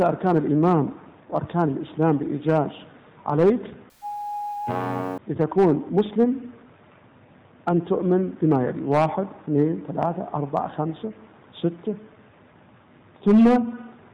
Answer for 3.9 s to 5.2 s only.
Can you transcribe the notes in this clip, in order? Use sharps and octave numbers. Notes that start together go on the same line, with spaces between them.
G#5
F#2 B2 G#3 A3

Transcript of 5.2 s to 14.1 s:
لتكون مسلم أن تؤمن بما يلي. واحد اثنين ثلاثة أربعة خمسة ستة. ثم